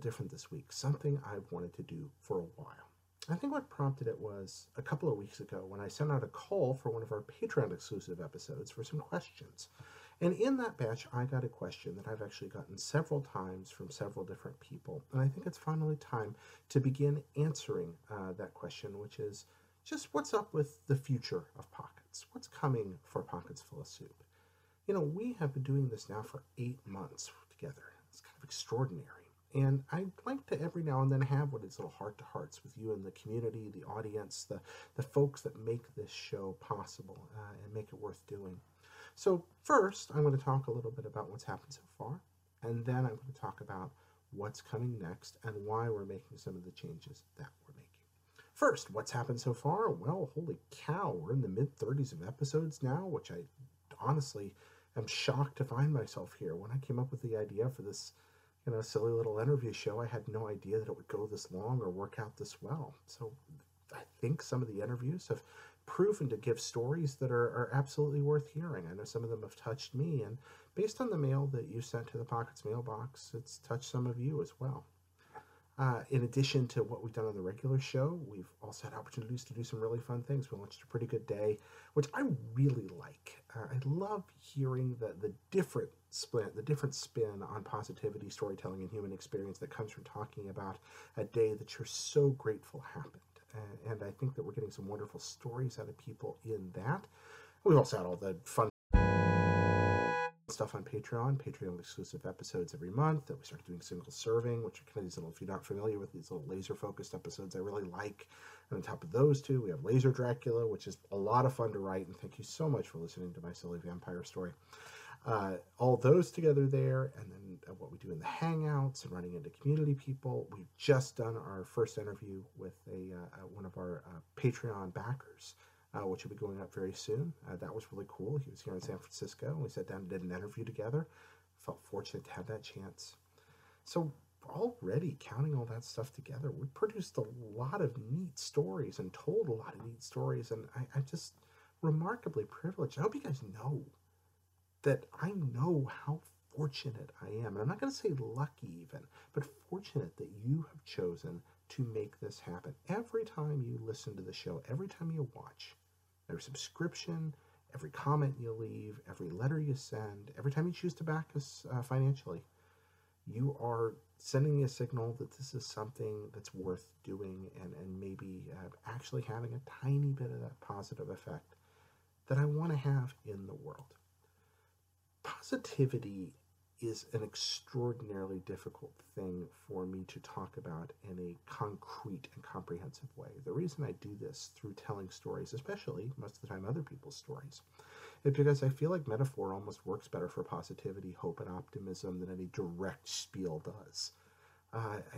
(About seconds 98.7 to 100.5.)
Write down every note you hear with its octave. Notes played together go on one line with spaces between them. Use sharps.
A#1 G2 E3 F3 G#3 B4 G#5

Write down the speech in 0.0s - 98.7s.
different this week, something I've wanted to do for a while. I think what prompted it was a couple of weeks ago when I sent out a call for one of our Patreon exclusive episodes for some questions. And in that batch, I got a question that I've actually gotten several times from several different people. And I think it's finally time to begin answering uh, that question, which is just what's up with the future of Pockets? What's coming for Pockets Full of Soup? You know, we have been doing this now for eight months together. It's kind of extraordinary. And I'd like to every now and then have what is a little heart to hearts with you and the community, the audience, the, the folks that make this show possible uh, and make it worth doing. So, first, I'm going to talk a little bit about what's happened so far, and then I'm going to talk about what's coming next and why we're making some of the changes that we're making. First, what's happened so far? Well, holy cow, we're in the mid 30s of episodes now, which I honestly am shocked to find myself here. When I came up with the idea for this, you know, silly little interview show, I had no idea that it would go this long or work out this well. So I think some of the interviews have proven to give stories that are, are absolutely worth hearing. I know some of them have touched me, and based on the mail that you sent to the Pockets mailbox, it's touched some of you as well. Uh, in addition to what we've done on the regular show, we've also had opportunities to do some really fun things. We launched a pretty good day, which I really like. Uh, I love hearing the the different spin, the different spin on positivity, storytelling, and human experience that comes from talking about a day that you're so grateful happened. Uh, and I think that we're getting some wonderful stories out of people in that. We've also had all the fun